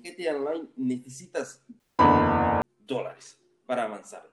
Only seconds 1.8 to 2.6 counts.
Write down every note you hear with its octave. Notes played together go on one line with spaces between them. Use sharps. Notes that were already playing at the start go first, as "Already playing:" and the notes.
F#1 E2 D3 B5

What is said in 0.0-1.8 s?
GTA Online necesitas